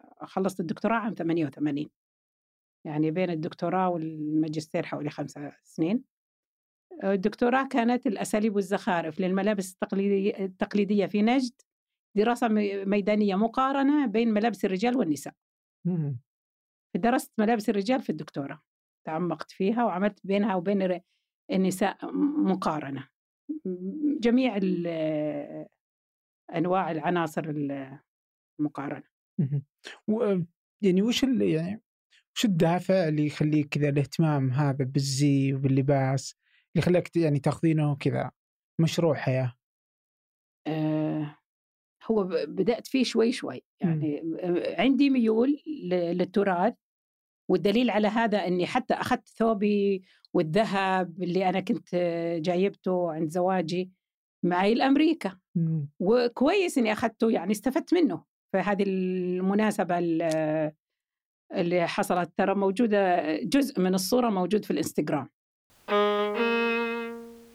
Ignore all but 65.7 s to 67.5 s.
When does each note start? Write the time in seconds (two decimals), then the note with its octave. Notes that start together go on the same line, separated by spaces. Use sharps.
65.89 G#3
66.35 A#3